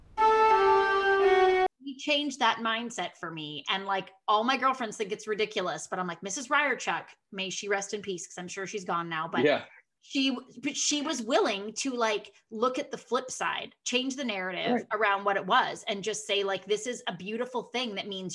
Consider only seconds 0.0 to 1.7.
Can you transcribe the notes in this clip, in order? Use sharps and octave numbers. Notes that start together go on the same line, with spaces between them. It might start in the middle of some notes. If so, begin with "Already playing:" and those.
A4
G4
F#4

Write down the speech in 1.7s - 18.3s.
He changed that mindset for me. And like all my girlfriends think it's ridiculous, but I'm like, Mrs. Ryerchuk, may she rest in peace, because I'm sure she's gone now. But yeah she but she was willing to like look at the flip side, change the narrative Right. around what it was, and just say, like, this is a beautiful thing that means